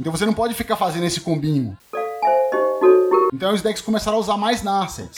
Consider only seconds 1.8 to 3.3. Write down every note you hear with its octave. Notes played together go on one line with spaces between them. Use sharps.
A4 D5 F5
C5 E5 G#5
D#4 G4 C5 D#5
D#4 F#4 A4 C#5
E4 G4 A#4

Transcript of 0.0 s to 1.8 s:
Então você não pode ficar fazendo esse combinho.